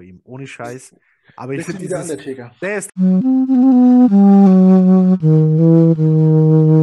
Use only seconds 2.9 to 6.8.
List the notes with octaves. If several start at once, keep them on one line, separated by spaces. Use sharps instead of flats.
F#3
C4
C4
B3
C4
B3
G3
F#3
D#3
E3
D#3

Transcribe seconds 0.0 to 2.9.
ihm. Ohne Scheiß. Aber ich finde der dieses, Undertaker. der ist